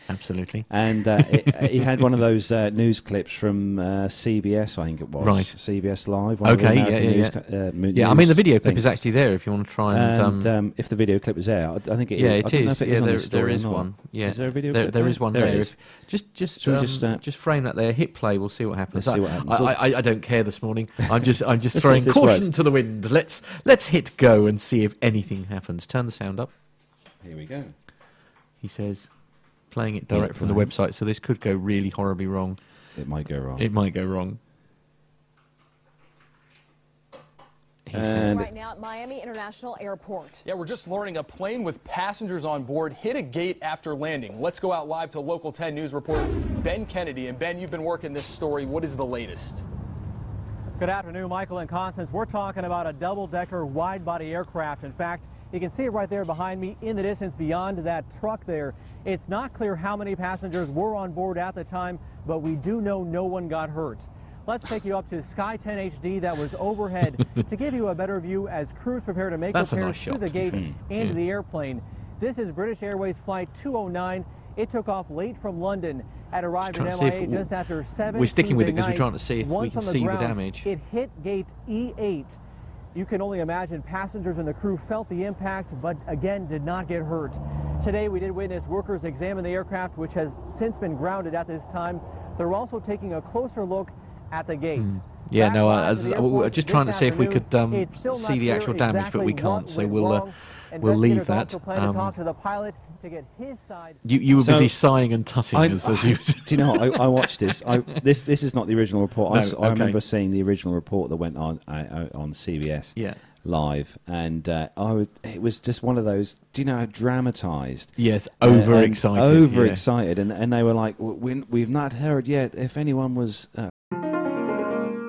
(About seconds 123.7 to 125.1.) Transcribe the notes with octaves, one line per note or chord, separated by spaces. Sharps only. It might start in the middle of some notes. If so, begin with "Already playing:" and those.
F3
D#4
F4
C#4
A#3
G#3
G#3
A#3